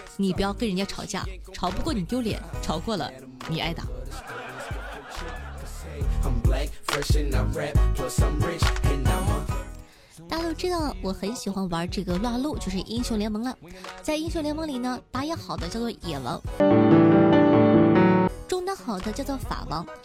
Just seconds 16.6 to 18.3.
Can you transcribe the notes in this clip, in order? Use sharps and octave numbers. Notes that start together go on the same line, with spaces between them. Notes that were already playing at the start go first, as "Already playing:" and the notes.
Already playing: G3 D4
A2
E3
G3
D4
A2
E3
F#3